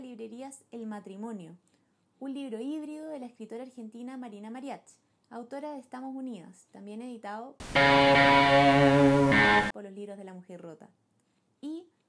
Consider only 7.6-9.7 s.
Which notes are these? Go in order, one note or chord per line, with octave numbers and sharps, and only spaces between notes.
C#3
C#3
G#2